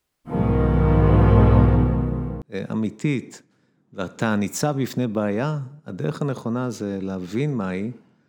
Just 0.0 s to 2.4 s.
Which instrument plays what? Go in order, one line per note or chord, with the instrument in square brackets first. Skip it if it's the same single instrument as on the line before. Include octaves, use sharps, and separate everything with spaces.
[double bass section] B1 G#2 B2 D#3 F3 B3